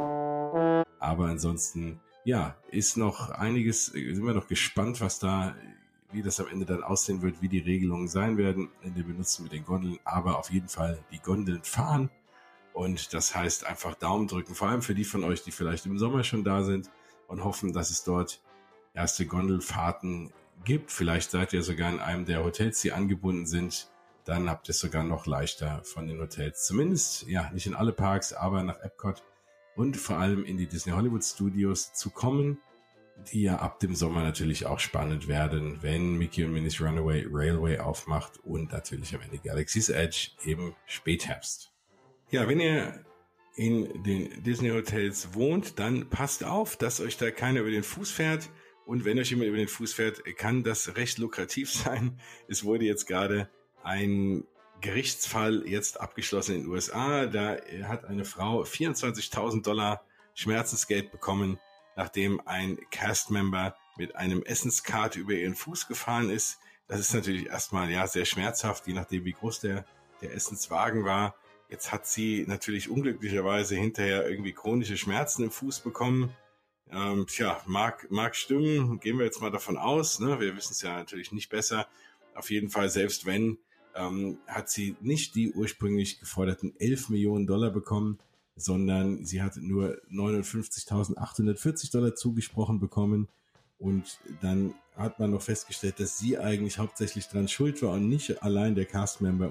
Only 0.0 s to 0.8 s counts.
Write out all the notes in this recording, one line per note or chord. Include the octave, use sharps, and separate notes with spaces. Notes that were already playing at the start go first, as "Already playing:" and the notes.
Already playing: D3
E3